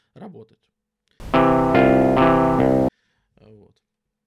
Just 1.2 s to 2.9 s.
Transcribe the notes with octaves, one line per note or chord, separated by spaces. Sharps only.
C3 E3
C2 F4
C3 E3
C2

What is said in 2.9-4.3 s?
Вот.